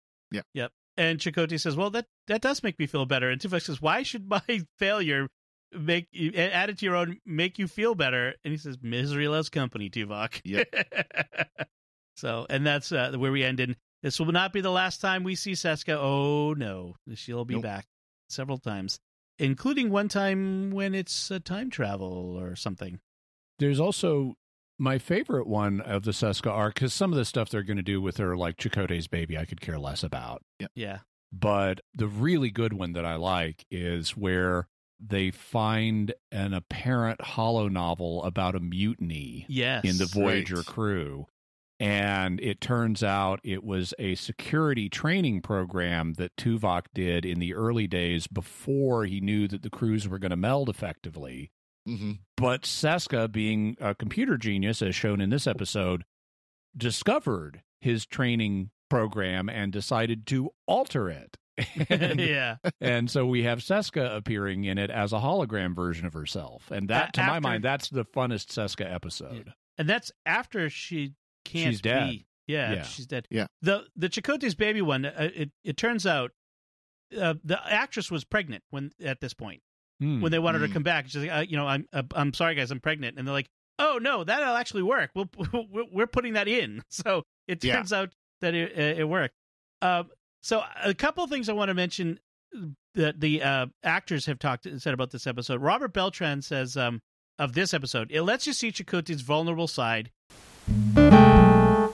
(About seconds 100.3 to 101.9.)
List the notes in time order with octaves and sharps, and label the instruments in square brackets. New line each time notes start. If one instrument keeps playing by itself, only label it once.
[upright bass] A2 G#3
[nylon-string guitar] D2 D4
[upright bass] D#2 C3 [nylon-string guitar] G#3 A3 G5
[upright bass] B1 F#3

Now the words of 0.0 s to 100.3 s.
Yeah yep. And Chakotay says, "Well, that that does make me feel better." And Tuvok says, "Why should my failure make you add it to your own make you feel better?" And he says, "Misery loves company, Tuvok." Yep. so, and that's uh, where we end. And this will not be the last time we see Seska. Oh no, she'll be Nope. back several times, including one time when it's a time travel or something. There's also my favorite one of the Seska arc because some of the stuff they're going to do with her, like Chakotay's baby, I could care less about. Yeah, But the really good one that I like is where they find an apparent holonovel about a mutiny yes, in the Voyager Right. crew. And it turns out it was a security training program that Tuvok did in the early days before he knew that the crews were going to meld effectively. hmm But Seska, being a computer genius, as shown in this episode, discovered his training program and decided to alter it. and, yeah. and so we have Seska appearing in it as a hologram version of herself. And that, A- to my mind, that's the funnest Seska episode. and that's after she can't She's dead. be. Yeah, Yeah. she's dead. Yeah. The the Chakotay's baby one. Uh, it it turns out uh, the actress was pregnant when at this point Hmm. when they wanted her to Mm. come back. She's like, uh, you know, I'm uh, I'm sorry guys, I'm pregnant, and they're like, oh no, that'll actually work. We'll, we're putting that in. So it Yeah. turns out that it it it worked. Um, so a couple of things I want to mention that the uh, actors have talked said about this episode. Robert Beltran says um, of this episode, it lets you see Chakotay's vulnerable side.